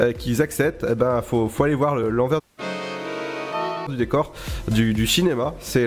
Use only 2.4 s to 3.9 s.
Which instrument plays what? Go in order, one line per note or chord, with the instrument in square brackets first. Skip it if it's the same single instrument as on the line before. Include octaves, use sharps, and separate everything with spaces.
[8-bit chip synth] C#3 A3 D#4 [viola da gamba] F#3 C5 [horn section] F#4 D#5
[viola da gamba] E4 A#4
[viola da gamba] E3 F#4 [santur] A3 [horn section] D#5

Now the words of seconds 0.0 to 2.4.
qui acceptent, eh ben faut, faut aller voir le- l'envers